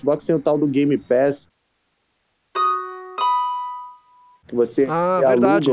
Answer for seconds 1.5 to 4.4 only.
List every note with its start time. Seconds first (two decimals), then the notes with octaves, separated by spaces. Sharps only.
2.55 F#4 D#6
3.18 B5 D#6